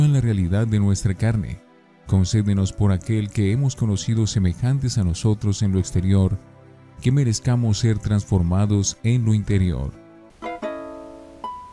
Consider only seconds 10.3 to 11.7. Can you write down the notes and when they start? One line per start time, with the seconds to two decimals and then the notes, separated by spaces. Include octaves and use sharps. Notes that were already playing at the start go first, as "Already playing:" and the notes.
10.42 E4 B4 F5
10.62 C#4 E4 A4 D#5
11.44 B5